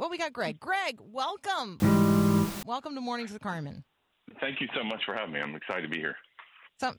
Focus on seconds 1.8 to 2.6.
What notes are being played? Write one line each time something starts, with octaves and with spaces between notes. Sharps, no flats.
G#2 E3 G3 G#3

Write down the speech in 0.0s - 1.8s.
Well, we got Greg. Greg, welcome,